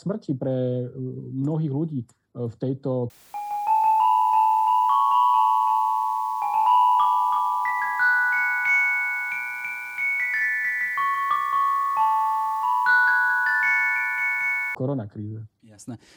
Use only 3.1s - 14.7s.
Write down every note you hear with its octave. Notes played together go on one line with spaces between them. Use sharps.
G#5
G#5
A5
A5
B5
A5
B5
C#6
B5
A5
A5
G#5
A5
B5
D6
D6
B6
G#6
F#6
C#7
C#7
D7
D7
C#7
B6
A6
B6
B6
B6
C#6
C#6
D6
C#6
A5
B5
F#6
G#6
G#6
A6
C#7
C#7
D7
C#7
C#7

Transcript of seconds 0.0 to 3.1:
smrti pre uh, mnohých ľudí uh, v tejto